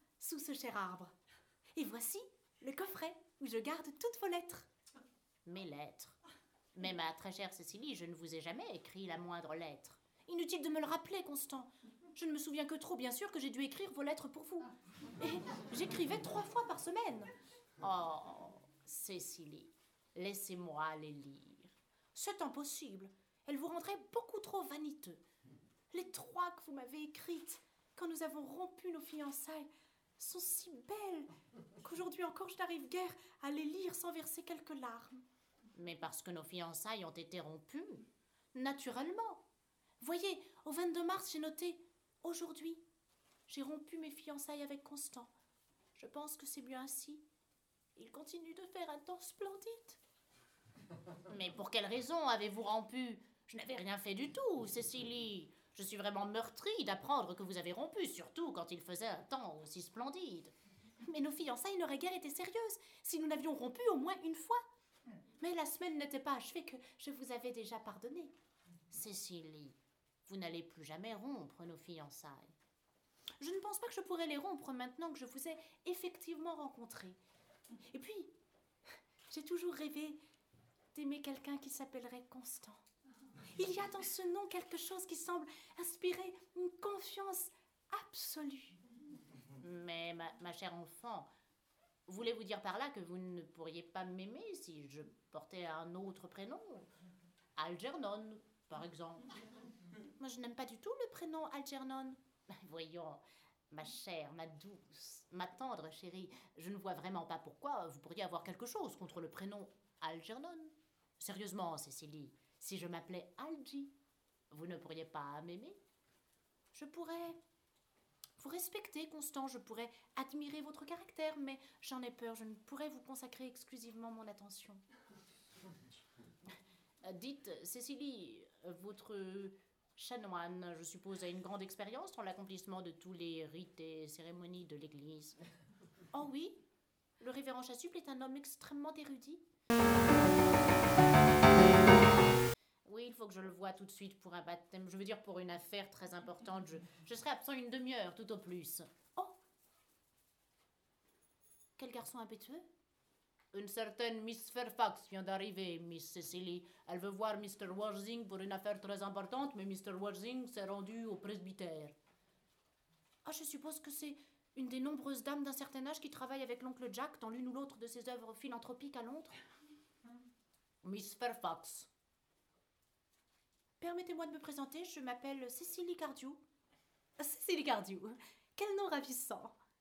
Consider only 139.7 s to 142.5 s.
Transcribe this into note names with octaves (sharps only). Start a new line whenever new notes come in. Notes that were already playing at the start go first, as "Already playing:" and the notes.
Already playing: A#3
E1
E1
B1 D4
F#3
B1
B1
B1
B1
D3 F#4
D2
D2
D2 G4
F#3
D2
C#2 A#4
C#2
B2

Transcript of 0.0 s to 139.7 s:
sous ce cher arbre. Et voici le coffret où je garde toutes vos lettres. Mes lettres Mais ma très chère Cécilie, je ne vous ai jamais écrit la moindre lettre. Inutile de me le rappeler, Constant. Je ne me souviens que trop, bien sûr, que j'ai dû écrire vos lettres pour vous. Et j'écrivais trois fois par semaine. Oh, Cécilie, laissez-moi les lire. C'est impossible. Elles vous rendraient beaucoup trop vaniteux. Les trois que vous m'avez écrites, quand nous avons rompu nos fiançailles, sont si belles qu'aujourd'hui encore je n'arrive guère à les lire sans verser quelques larmes. Mais parce que nos fiançailles ont été rompues Naturellement. Voyez, au 22 mars, j'ai noté Aujourd'hui, j'ai rompu mes fiançailles avec Constant. Je pense que c'est bien ainsi. Il continue de faire un temps splendide. Mais pour quelle raison avez-vous rompu? Je n'avais rien fait du tout, Cécilie. Je suis vraiment meurtrie d'apprendre que vous avez rompu, surtout quand il faisait un temps aussi splendide. Mais nos fiançailles n'auraient guère été sérieuses si nous n'avions rompu au moins une fois. Mais la semaine n'était pas achevée que je vous avais déjà pardonné. Cécilie, vous n'allez plus jamais rompre nos fiançailles. Je ne pense pas que je pourrais les rompre maintenant que je vous ai effectivement rencontré. Et puis, j'ai toujours rêvé d'aimer quelqu'un qui s'appellerait Constant. Il y a dans ce nom quelque chose qui semble inspirer une confiance absolue. Mais ma, ma chère enfant, Voulez-vous dire par là que vous ne pourriez pas m'aimer si je portais un autre prénom? Algernon, par exemple. Moi, je n'aime pas du tout le prénom Algernon. Voyons, ma chère, ma douce, ma tendre chérie, je ne vois vraiment pas pourquoi vous pourriez avoir quelque chose contre le prénom Algernon. Sérieusement, Cécilie, si je m'appelais Algie, vous ne pourriez pas m'aimer? Je pourrais vous respecter, Constant, je pourrais admirer votre caractère, mais j'en ai peur, je ne pourrais vous consacrer exclusivement mon attention. Dites, Cécilie, votre chanoine, je suppose, a une grande expérience dans l'accomplissement de tous les rites et cérémonies de l'Église. Oh oui? Le révérend Chassuple est un homme extrêmement érudit.